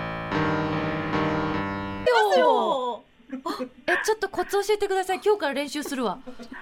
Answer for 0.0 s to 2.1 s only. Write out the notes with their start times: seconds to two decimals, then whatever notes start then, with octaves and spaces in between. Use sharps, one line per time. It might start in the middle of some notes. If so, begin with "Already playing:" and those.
Already playing: A1
0.31 G2 D#3
0.72 A1
1.13 G2 D#3
1.54 G2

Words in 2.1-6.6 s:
ますよえ、ちょっとコツ教えてください。今日から練習するわ。